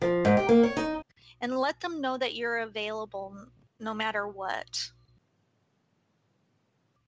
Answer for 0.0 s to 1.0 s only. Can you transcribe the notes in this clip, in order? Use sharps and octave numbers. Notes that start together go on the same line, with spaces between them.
F3
G#2
G4
A#3
C#5
D#4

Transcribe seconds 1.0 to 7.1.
And let them know that you're available no matter what.